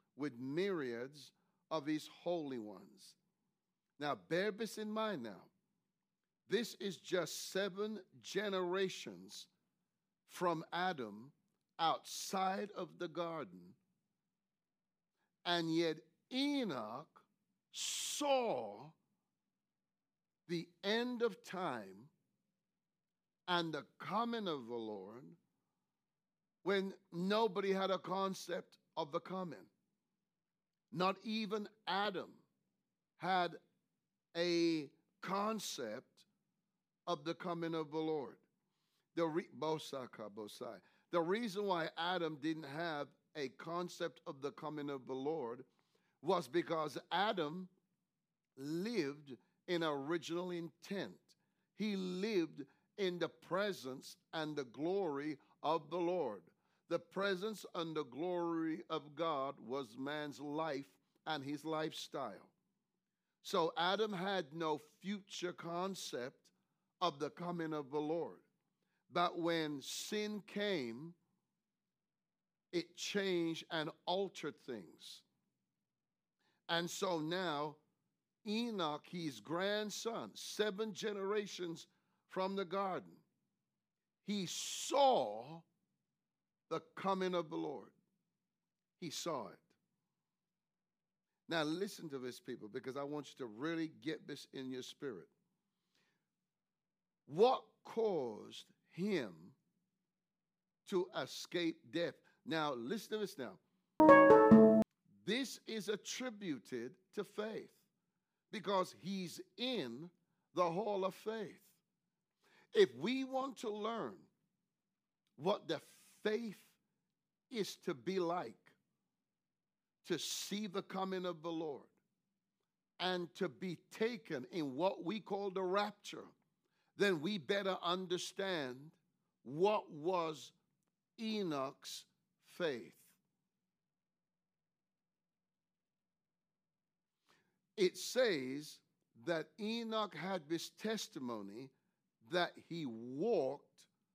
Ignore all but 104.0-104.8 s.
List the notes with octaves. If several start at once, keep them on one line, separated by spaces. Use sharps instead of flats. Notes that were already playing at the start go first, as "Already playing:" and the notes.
Already playing: D#4
C#5
A4
A3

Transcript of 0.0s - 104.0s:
with myriads of his holy ones. Now, bear this in mind now. This is just seven generations from Adam outside of the garden. And yet Enoch saw the end of time and the coming of the Lord when nobody had a concept of the coming. Not even Adam had a concept of the coming of the Lord. The, re- the reason why Adam didn't have a concept of the coming of the Lord was because Adam lived in original intent. He lived in the presence and the glory of the Lord. The presence and the glory of God was man's life and his lifestyle. So Adam had no future concept of the coming of the Lord. But when sin came, it changed and altered things. And so now, Enoch, his grandson, seven generations from the garden, he saw the coming of the Lord. He saw it. Now, listen to this, people, because I want you to really get this in your spirit. What caused him to escape death? Now, listen to this now.